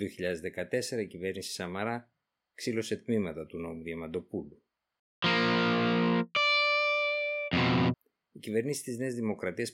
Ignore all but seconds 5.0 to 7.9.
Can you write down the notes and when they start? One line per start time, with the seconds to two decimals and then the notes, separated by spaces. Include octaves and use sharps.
5.24 F3 A#3
6.36 D5
7.53 F2 B2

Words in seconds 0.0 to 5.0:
2014 η κυβέρνηση Σαμαρά ξύλωσε τμήματα του νόμου Διαμαντοπούλου.